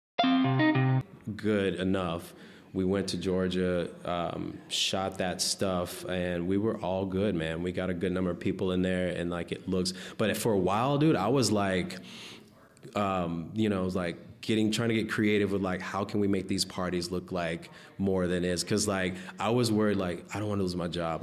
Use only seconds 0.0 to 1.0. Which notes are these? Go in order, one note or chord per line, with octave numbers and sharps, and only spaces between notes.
C4 F5
C3
D#4
C3